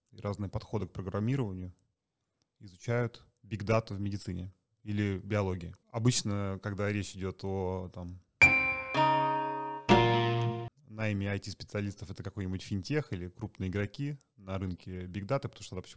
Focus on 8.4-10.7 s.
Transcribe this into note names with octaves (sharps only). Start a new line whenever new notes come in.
C4 D7
C#3 D#4
A#2 F#3 D4 F4 A#4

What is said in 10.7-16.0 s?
найме IT-специалистов это какой-нибудь финтех или крупные игроки на рынке Big Data, потому что это,